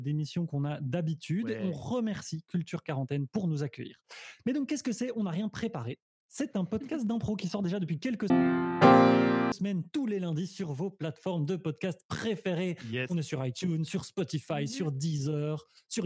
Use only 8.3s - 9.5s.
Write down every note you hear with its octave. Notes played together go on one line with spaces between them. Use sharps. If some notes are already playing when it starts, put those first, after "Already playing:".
Already playing: C3 F3 C4
A#2 F3 C4 G4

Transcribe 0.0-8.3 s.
d'émission qu'on a d'habitude. Ouais. On remercie Culture Quarantaine pour nous accueillir. Mais donc, qu'est-ce que c'est? On n'a rien préparé. C'est un podcast d'impro qui sort déjà depuis quelques